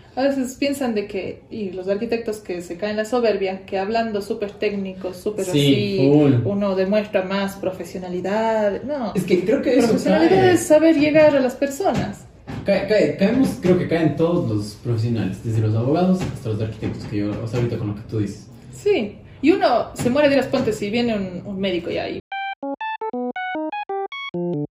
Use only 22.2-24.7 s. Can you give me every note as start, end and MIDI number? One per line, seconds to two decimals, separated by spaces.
22.32 22.53 79
22.63 22.74 61
22.81 22.95 81
23.01 23.09 69
23.13 23.31 59
23.36 23.55 78
23.55 23.69 63
23.72 23.83 80
23.89 24.06 67
24.12 24.29 85
24.34 24.53 53
24.54 24.65 50